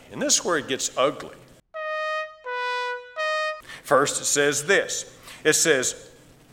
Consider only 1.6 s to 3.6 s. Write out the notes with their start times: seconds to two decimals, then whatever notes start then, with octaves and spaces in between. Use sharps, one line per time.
1.75 D#5
2.47 B4
3.18 D#5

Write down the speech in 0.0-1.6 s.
And this is where it gets ugly.